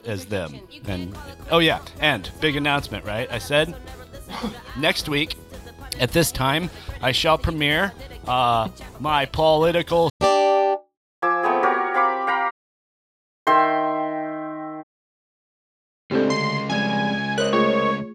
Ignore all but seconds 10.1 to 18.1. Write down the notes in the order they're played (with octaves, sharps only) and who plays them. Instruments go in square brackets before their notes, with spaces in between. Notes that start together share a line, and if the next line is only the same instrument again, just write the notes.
[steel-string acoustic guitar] D4 G4 D5
[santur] F3 G#5 D6 E6
A3 B3 C4 G#4
F#4 G4 A#4 C#5
C4 F5 B5 D6
F5 G5 A#5 B5
[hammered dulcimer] D#3 E5 G5 C6
[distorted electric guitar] C#2 [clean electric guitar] A2 C4 D4 [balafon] G4 A4
[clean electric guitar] D2 [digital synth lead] C6
[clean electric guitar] F2 G3 G#3 [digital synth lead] G#5
[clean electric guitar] A#4 C5 D#5 [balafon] C#5 [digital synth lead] F#6
[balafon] A3 F4 G#4 [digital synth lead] C#5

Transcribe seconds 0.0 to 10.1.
as them. And oh yeah, and big announcement, right? I said next week at this time, I shall premiere uh, my political